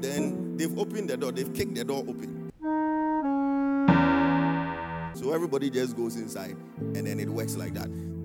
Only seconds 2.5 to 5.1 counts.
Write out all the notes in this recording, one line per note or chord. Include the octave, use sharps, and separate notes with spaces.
D#4
C#4
E2